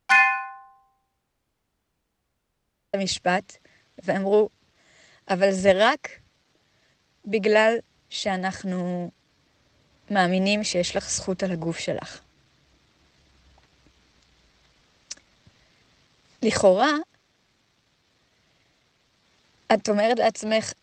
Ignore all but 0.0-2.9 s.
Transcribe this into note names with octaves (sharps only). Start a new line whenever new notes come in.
G5 C6 F#6 A6 C7 D#7